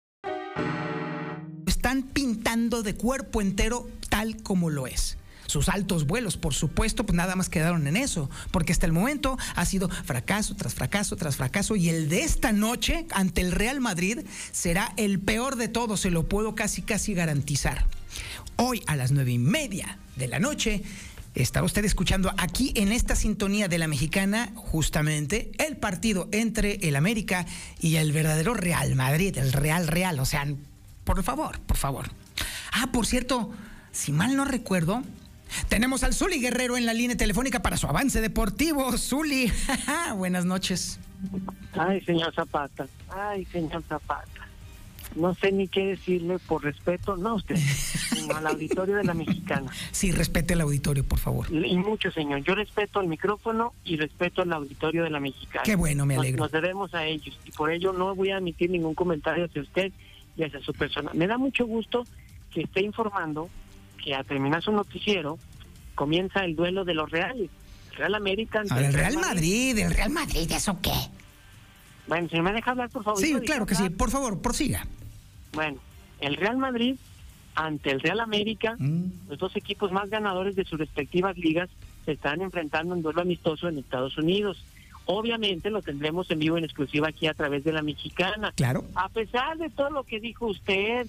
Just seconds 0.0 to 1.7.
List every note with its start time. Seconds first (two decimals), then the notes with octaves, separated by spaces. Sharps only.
0.24 D#4 F#4 G4
0.56 E2 B2 D3 D#3 F3 D#4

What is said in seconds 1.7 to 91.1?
están pintando de cuerpo entero tal como lo es. Sus altos vuelos, por supuesto, pues nada más quedaron en eso, porque hasta el momento ha sido fracaso tras fracaso tras fracaso y el de esta noche ante el Real Madrid será el peor de todos, se lo puedo casi casi garantizar. Hoy a las nueve y media de la noche está usted escuchando aquí en esta sintonía de la mexicana justamente el partido entre el América y el verdadero Real Madrid, el Real Real, o sea, por favor, por favor. Ah, por cierto, si mal no recuerdo, tenemos al Zuli Guerrero en la línea telefónica para su avance deportivo. Zuli, buenas noches. Ay, señor Zapata, ay, señor Zapata no sé ni qué decirle por respeto, no usted, sino al auditorio de la mexicana. Sí, respete el auditorio, por favor. Y mucho, señor. Yo respeto el micrófono y respeto al auditorio de la mexicana. Qué bueno, me Nos- alegro. Nos, debemos a ellos y por ello no voy a emitir ningún comentario hacia usted y hacia su persona. Me da mucho gusto que esté informando que al terminar su noticiero comienza el duelo de los reales. Real América. ante A ver, el Real Madrid, el Real Madrid, ¿eso qué? Bueno, si me deja hablar, por favor. Sí, claro que sí. Por favor, prosiga. Bueno, el Real Madrid ante el Real América, Mm. los dos equipos más ganadores de sus respectivas ligas se están enfrentando en duelo amistoso en Estados Unidos. Obviamente lo tendremos en vivo en exclusiva aquí a través de la mexicana. Claro. A pesar de todo lo que dijo usted,